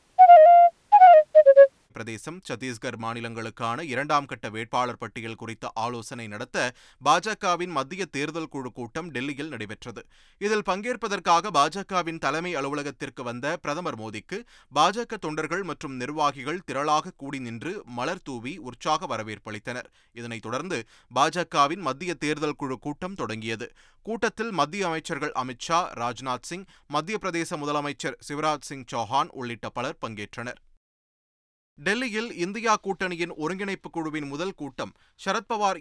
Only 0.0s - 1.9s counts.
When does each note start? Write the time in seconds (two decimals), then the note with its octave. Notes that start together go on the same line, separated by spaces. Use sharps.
0.19 F#5
0.27 F5
0.37 D#5
0.46 F5
0.92 G#5
1.00 F#5
1.07 F5
1.14 D#5
1.35 D#5
1.46 C#5
1.56 C#5